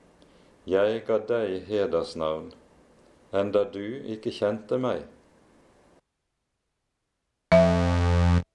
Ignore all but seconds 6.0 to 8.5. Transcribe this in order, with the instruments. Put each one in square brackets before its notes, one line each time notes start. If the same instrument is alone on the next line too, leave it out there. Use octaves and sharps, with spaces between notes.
[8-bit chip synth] F2 [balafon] E5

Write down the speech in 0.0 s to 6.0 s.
Jeg ga deg hedersnavn, enda du ikke kjente meg.